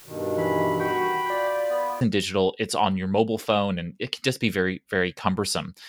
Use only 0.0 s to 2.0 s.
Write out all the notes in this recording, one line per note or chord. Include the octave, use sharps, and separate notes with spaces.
G2 B2 D#3
E3 B5
F#4 G5 B5
F4 D5
B3